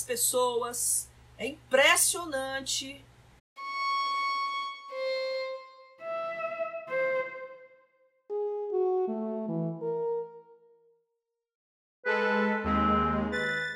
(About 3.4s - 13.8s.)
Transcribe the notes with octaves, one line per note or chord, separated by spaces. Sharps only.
C#6
C5
E5
C5
G#4
F#4
A3
E3
A#4
G#3 A4 B4
D#2 G#3 C4
B4 A6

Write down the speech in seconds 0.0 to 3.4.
pessoas. É impressionante